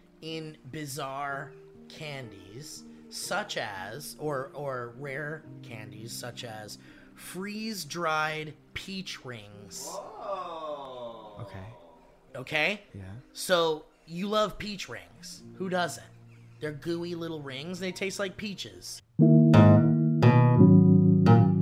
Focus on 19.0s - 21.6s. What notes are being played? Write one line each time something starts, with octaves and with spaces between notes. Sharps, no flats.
D#3 A#3 E4
G#2
B2
G#2 D#3 F#3 C#4 F#4
A#2